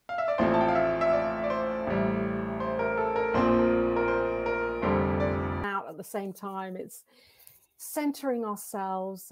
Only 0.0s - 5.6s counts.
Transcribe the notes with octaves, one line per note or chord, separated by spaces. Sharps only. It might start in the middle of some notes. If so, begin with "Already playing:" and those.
F5
E5
D5
A1 A2 F3 A3 C4 C5
A5
G5
F5
E5
E5
D5
D5
C5
A1 A2 G3
C5
A#4
A4
A#4
A#1 A#2 F3 C4 C5
C5
A#4
A#4
C5
A#4
F1 F2 D3 G3 C5
C5
D5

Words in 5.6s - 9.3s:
out at the same time. It's centering ourselves.